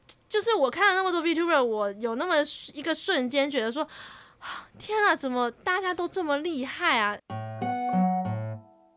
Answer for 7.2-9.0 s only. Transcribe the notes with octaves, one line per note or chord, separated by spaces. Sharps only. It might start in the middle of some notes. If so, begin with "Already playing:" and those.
A2
B3 F#5
F#3
A2